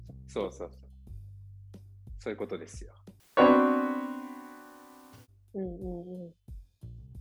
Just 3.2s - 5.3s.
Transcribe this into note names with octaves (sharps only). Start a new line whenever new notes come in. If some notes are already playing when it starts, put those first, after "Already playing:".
B3 C4 D4 F#4 B4 C#5